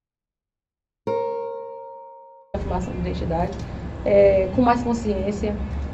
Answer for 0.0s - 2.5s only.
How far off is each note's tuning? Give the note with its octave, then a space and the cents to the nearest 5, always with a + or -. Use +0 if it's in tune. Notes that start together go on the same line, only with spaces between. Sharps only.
A#4 +0 C#5 -45